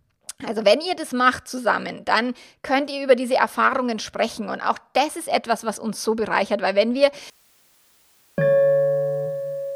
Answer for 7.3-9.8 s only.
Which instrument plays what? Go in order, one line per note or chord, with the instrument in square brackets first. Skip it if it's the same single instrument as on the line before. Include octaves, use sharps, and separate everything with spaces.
[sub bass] D3 [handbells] C#5 A6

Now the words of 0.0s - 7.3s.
Also wenn ihr das macht zusammen, dann könnt ihr über diese Erfahrungen sprechen. Und auch das ist etwas, was uns so bereichert, weil wenn wir